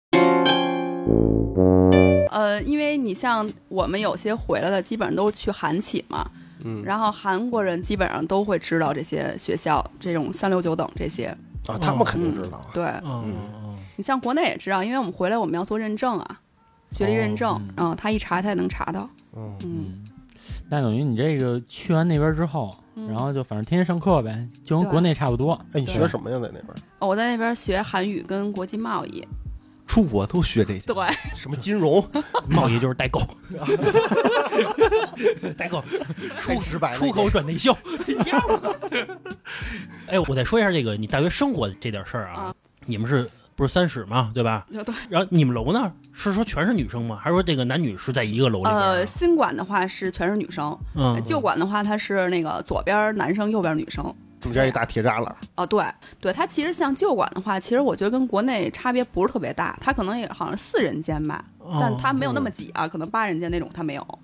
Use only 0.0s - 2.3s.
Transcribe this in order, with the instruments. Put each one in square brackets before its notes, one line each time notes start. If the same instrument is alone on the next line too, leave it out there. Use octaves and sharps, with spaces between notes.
[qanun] F3 C#4 F#4
G5 G#5
[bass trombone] A1
F#2
[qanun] D5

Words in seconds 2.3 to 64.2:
呃，因为你像我们有些回来的，基本上都是去韩企嘛，嗯然后韩国人基本上都会知道这些学校，这种三六九等这些。啊，他们肯定知道啊。对哦嗯哦你像国内也知道，因为我们回来我们要做认证啊，学历认证，哦嗯，他一查他也能查到。嗯，嗯，嗯，那等于你这个去完那边之后，嗯然后就反正天天上课呗，就跟国内差不多。哎，你学什么呀？在那边哦我在那边学韩语跟国际贸易。出国都学这些，对，什么金融，贸易就是代购，代购太直白了。出口转内销一样啊。哎，我再说一下这个你大学生活这点事儿啊啊，你们是不是三室嘛，对吧？对对。然后你们楼呢，是说全是女生吗？还是说这个男女是在一个楼里啊？呃，新馆的话是全是女生，嗯，旧馆的话它是那个左边男生，右边女生。中间一大铁栅栏，哦，对对，它其实像旧馆的话，其实我觉得跟国内差别不是特别大，它可能也好像四人间吧，哦但是它没有那么挤啊，可能八人间那种它没有。